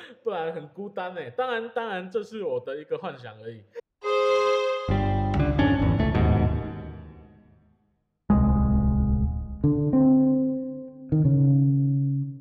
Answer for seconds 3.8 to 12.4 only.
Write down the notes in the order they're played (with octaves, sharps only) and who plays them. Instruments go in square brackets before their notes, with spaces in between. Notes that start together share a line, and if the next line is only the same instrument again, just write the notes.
[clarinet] G#4 [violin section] C5
[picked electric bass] G1 G3
C#2 D3
G#1 F2 C#4 D4
G#1 E2
F#1 C#2 A3
D1 D#2 G#2 B2
D1 C2 G#3
[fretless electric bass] D3
C4
D#3
C#3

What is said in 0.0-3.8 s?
不然很孤单哎。当然，当然这是我的一个幻想而已，